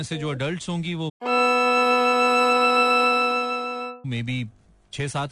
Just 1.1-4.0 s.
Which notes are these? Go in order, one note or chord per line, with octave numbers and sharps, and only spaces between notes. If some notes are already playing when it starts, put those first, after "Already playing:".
B3 E6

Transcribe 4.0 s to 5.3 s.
मे बी छह सात